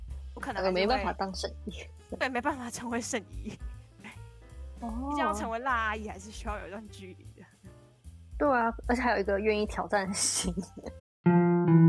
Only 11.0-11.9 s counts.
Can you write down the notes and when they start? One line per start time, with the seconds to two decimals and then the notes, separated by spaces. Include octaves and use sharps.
11.26 F3
11.68 E3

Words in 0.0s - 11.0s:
我可能我没办法当圣医，对，没办法成为圣医。哦， 毕竟要成为辣阿姨，还是需要有一段距离的。对啊，而且还有一个愿意挑战的心。